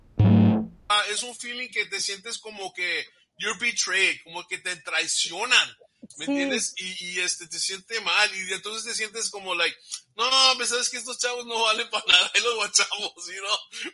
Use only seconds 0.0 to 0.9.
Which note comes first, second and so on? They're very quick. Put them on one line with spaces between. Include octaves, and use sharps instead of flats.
G#2 F#3 A3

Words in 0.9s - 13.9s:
es un feeling que te sientes como que you're betrayed, como que te traicionan. ¿Me entiendes? Y, y, este, te siente mal y entonces te sientes como like, no, pues sabes que estos chavos no valen para nada y los guachamos, you know,